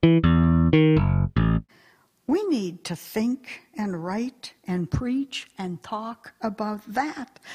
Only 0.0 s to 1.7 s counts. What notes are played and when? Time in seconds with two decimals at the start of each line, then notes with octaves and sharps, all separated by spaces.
0.03 E3
0.24 E2
0.73 D#3
0.97 F#1
1.36 A1